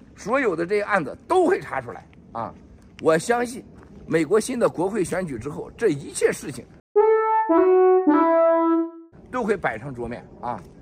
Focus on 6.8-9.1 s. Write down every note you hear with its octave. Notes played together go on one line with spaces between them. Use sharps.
G#4
A4
E4
F#4
D4
E4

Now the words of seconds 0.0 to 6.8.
所有的这些案子都会查出来啊！我相信。美国新的国会选举之后，这一切事情